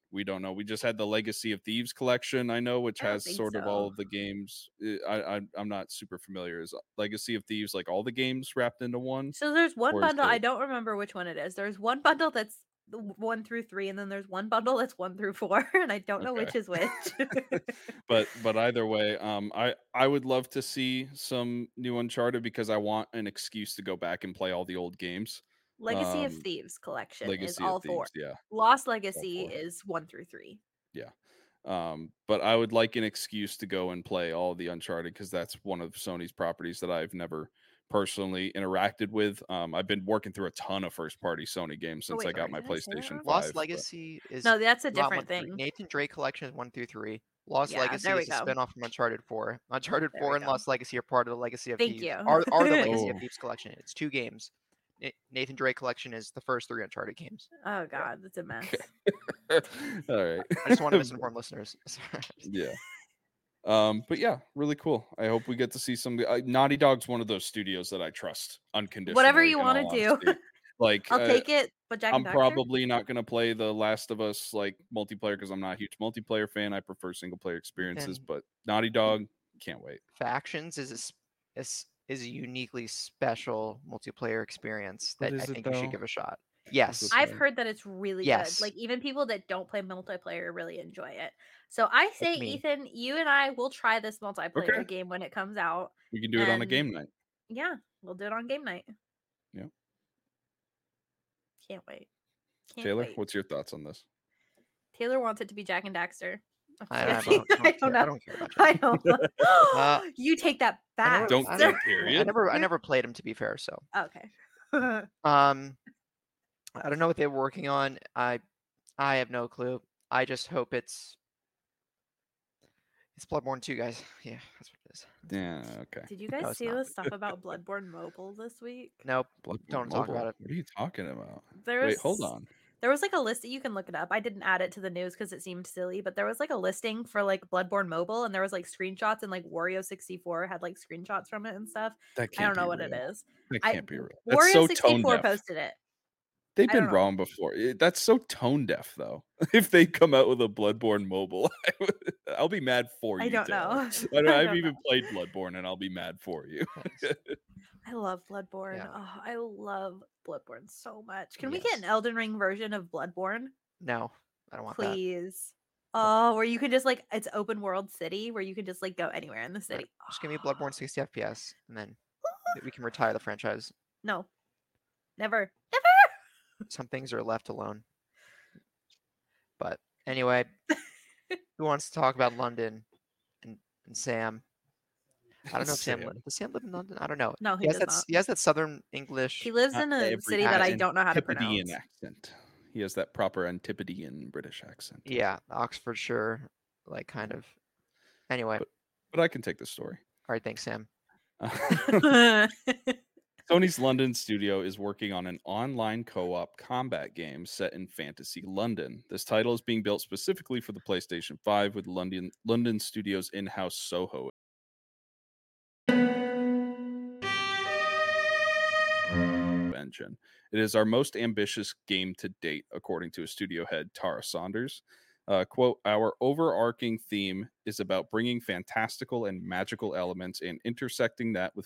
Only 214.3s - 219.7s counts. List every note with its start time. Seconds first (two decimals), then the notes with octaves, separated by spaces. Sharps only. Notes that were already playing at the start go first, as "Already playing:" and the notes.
215.89 B3
217.24 G4
217.69 D#5
219.09 F2